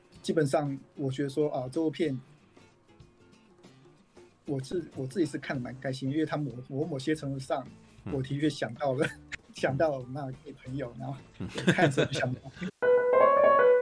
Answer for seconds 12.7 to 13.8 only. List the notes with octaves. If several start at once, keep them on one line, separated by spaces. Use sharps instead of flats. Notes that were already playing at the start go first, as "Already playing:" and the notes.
B4
B4
C5
C#5
D5
C#5
B4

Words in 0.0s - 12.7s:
基本上我觉得说啊，这部片我是我自己是看的蛮开心，因为他某我某些程度上，我的确想到了。想到了那位朋友，然后看着就想到